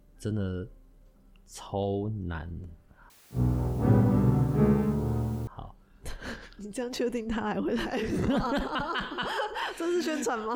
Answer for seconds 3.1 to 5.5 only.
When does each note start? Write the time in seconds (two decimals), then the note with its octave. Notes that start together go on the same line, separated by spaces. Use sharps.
3.33 B1 E2
3.77 G#1 C#2 A#2 C#3 G3 B3
4.10 C2 B2 D3
4.54 C#2 G#3 A3
4.87 D2 A#2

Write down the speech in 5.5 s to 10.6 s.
好，你这样确定他还会来吗？这是宣传吗？